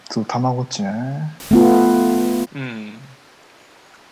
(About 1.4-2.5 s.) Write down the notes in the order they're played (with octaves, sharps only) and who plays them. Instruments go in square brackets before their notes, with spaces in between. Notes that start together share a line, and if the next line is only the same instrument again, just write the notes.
[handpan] A3 B3 F4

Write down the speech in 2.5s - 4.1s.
うん。